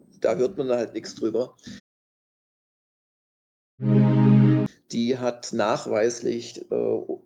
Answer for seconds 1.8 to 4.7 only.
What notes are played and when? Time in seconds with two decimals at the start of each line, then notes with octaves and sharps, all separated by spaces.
3.78 C3 G#3 D#4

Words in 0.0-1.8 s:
da hört man halt nichts drüber.